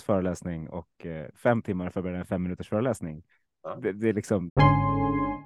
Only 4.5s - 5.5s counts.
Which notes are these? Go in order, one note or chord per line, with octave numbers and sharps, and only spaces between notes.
G1 G#2 D3 C#4 G#5 C6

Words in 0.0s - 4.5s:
föreläsning och eh, fem timmar att förbereda en fem minuters föreläsning. Ja. Det, det, är liksom,